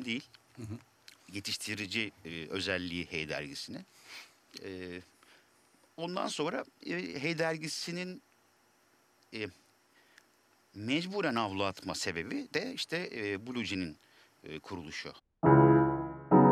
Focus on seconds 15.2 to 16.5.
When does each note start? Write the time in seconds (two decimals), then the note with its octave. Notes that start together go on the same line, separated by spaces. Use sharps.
15.43 C#2 C#3 E3
16.31 C#3 F#3 B3 D#4